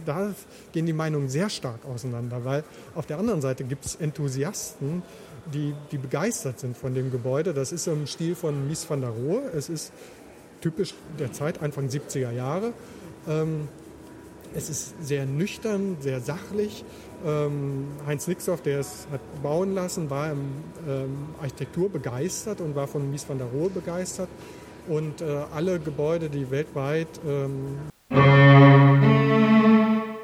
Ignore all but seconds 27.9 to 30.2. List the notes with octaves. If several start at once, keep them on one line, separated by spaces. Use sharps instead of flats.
C#3
A3